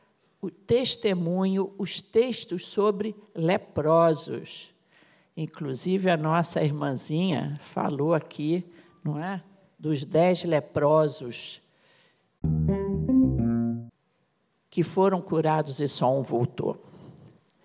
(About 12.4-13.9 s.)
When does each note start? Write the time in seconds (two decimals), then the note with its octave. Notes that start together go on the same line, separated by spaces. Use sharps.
12.44 D#2
12.68 G3
12.94 D#2
13.09 C4
13.23 C2
13.38 A#2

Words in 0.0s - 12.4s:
o testemunho, os textos sobre leprosos. Inclusive, a nossa irmãzinha falou aqui, não é? Dos dez leprosos